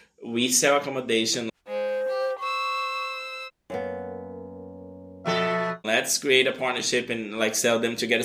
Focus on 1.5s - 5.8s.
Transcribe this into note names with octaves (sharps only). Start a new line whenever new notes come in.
G#3 C5
G4
C5 C#6 E6
F#2 A#3 B3
B2 F3 A4 E5